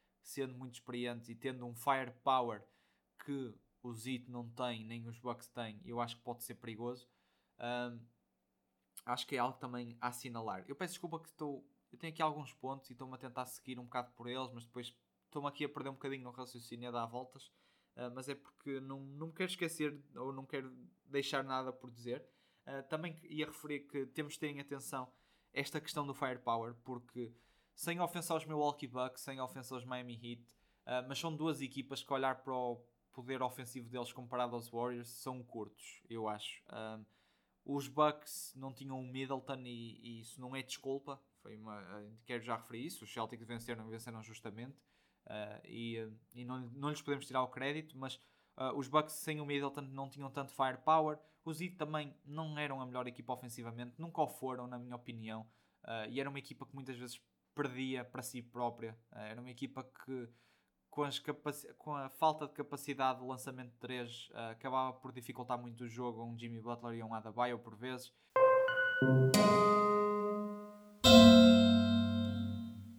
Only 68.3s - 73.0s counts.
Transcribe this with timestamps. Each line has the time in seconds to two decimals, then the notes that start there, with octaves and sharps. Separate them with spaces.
68.36 C5
68.68 F#6
69.02 C3
69.34 G#3
71.04 G2 A#3 C5 E5 F5